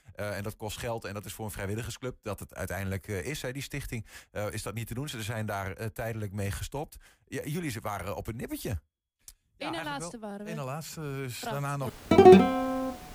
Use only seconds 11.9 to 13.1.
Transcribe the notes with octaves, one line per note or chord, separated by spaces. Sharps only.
E4
G4
F#4
G3
C4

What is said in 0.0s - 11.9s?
En dat kost geld en dat is voor een vrijwilligersclub... dat het uiteindelijk is, hè, die stichting... Eh, is dat niet te doen. Ze zijn daar eh, tijdelijk mee gestopt. Ja, jullie waren op het nippertje. Eén na laatste waren we. En de laatste is daarna nog...